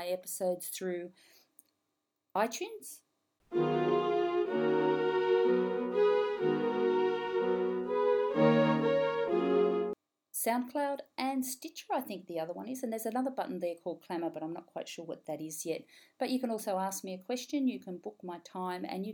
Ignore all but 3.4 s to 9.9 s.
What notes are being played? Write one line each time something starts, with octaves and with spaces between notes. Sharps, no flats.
D#3 F#3 B3 F4 G#4
D#3 A#3 C#4 F#4 A#4
F#3 B3
G#4 B4
D#3 G#3 B3 F#4 A#4
F#3 B3
G#4 B4
D#3 A#3 C#4 A#4 C#5
A#4 C#5
F#3 A#3 C#4 F4 G#4